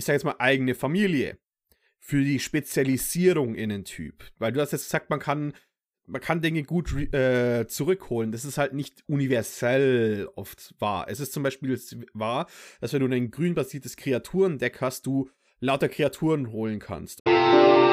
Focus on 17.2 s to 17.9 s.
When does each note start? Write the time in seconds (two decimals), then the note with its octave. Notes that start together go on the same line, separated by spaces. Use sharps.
17.26 C3 F4 A4
17.53 D4 G4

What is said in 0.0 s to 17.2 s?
sage jetzt mal, eigene Familie. Für die Spezialisierung in den Typ. Weil du hast jetzt gesagt, man kann, man kann Dinge gut äh, zurückholen. Das ist halt nicht universell oft wahr. Es ist zum Beispiel wahr, dass wenn du ein grün-basiertes Kreaturendeck hast, du lauter Kreaturen holen kannst.